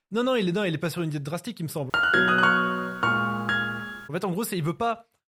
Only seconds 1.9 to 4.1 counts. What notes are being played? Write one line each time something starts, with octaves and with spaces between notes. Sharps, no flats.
F6
F#6
B2 F#3 F6 G#6
D#6 F#6
F#6
C#6 F6
A#2 G#3 C#6 F6
F6 G#6